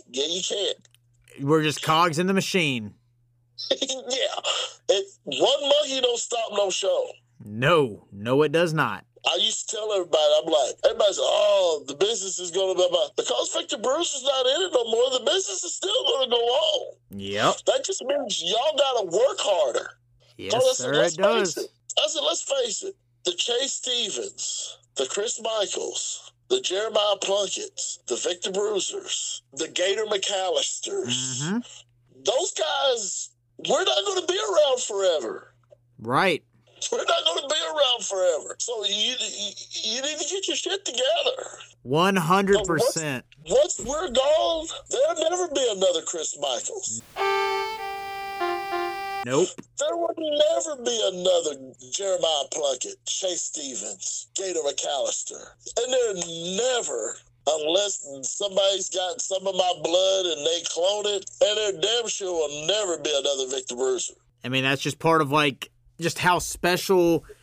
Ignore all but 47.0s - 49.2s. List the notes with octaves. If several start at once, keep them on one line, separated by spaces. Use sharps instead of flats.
G4 A4
G4
F4
F4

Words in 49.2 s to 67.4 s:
Nope. There will never be another Jeremiah Plunkett, Chase Stevens, Gator McAllister. And there never unless somebody's got some of my blood and they clone it, and there damn sure will never be another Victor Bruiser. I mean, that's just part of like just how special